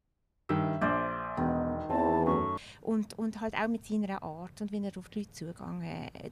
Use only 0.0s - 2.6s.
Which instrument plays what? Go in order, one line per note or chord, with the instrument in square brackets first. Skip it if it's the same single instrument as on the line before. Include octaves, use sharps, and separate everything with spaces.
[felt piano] G2 D#3 [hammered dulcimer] E5
[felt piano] A#1 [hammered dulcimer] C5 D5
[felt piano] E1 [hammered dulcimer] D#3 [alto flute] B3
[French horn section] E2 [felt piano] C4 [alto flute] A5
[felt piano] F#2 A3 [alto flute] C#6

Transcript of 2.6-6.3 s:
und, und halt auch mit seiner Art und wie er auf die Leute zugang, äh,